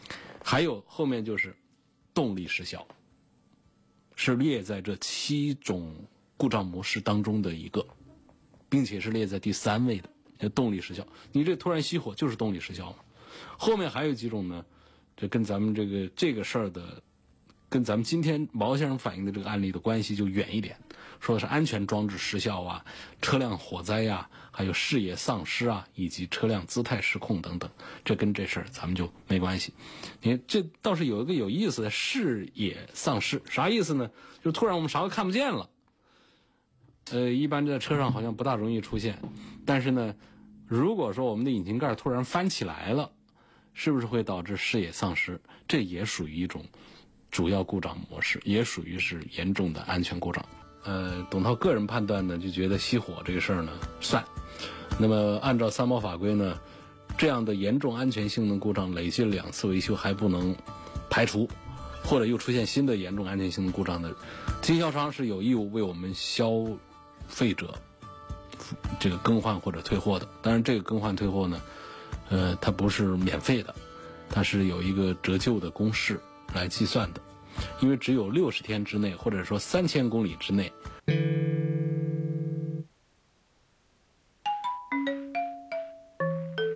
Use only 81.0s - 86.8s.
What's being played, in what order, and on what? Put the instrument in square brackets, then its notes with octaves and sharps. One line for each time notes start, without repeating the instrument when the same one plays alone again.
[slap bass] D3 E3
[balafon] G#5
B5
C#4
C#5
F5
E5
E3
A4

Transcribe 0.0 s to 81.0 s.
还有后面就是动力失效，是列在这七种故障模式当中的一个，并且是列在第三位的。叫动力失效，你这突然熄火就是动力失效嘛？后面还有几种呢？这跟咱们这个这个事儿的。跟咱们今天毛先生反映的这个案例的关系就远一点，说的是安全装置失效啊，车辆火灾呀，还有视野丧失啊，以及车辆姿态失控等等，这跟这事儿咱们就没关系。你看，这倒是有一个有意思的视野丧失，啥意思呢？就突然我们啥都看不见了。呃，一般在车上好像不大容易出现，但是呢，如果说我们的引擎盖突然翻起来了，是不是会导致视野丧失？这也属于一种。主要故障模式也属于是严重的安全故障。呃，董涛个人判断呢，就觉得熄火这个事儿呢算。那么按照三包法规呢，这样的严重安全性能故障累计两次维修还不能排除，或者又出现新的严重安全性能故障的，经销商是有义务为我们消费者这个更换或者退货的。当然，这个更换退货呢，呃，它不是免费的，它是有一个折旧的公式。来计算的，因为只有六十天之内，或者说三千公里之内，